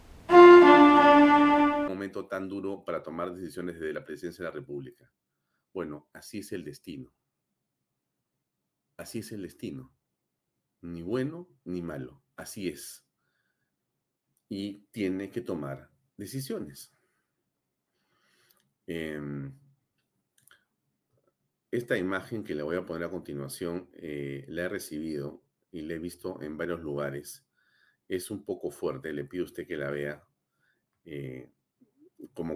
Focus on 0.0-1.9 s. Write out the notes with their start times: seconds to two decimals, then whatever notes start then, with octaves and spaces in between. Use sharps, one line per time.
0.30 F4
0.65 D4
0.99 D4